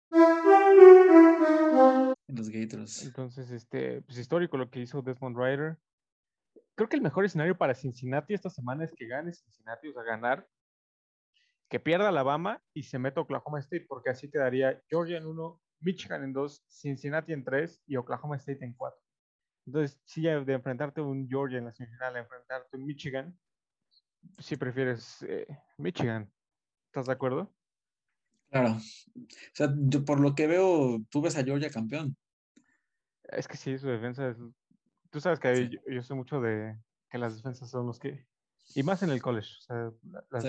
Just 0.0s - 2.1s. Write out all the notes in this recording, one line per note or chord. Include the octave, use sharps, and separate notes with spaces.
E4
G4
F#4
E4
D#4
C4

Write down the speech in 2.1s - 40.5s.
Los Gators. Entonces, este, pues histórico lo que hizo Desmond Ryder. Creo que el mejor escenario para Cincinnati esta semana es que gane Cincinnati, o sea, ganar. que pierda Alabama y se meta Oklahoma State, porque así quedaría Georgia en uno, Michigan en dos, Cincinnati en tres y Oklahoma State en cuatro. Entonces, si ya de enfrentarte a un Georgia en la semifinal, a enfrentarte a un Michigan, si prefieres eh, Michigan. ¿Estás de acuerdo? Claro. O sea, yo por lo que veo, tú ves a Georgia campeón. Es que sí, su defensa es... Tú sabes que Sí. yo, yo sé mucho de que las defensas son los que... Y más en el college. O sea, la- las Sí.